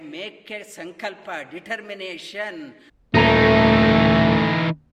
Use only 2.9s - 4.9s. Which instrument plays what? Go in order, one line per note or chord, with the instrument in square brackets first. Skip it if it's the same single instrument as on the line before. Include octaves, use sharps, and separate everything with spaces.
[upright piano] D#1 A#5 F7 [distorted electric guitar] E3 D#4 [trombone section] A3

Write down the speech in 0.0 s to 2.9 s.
make a sankalpa, determination.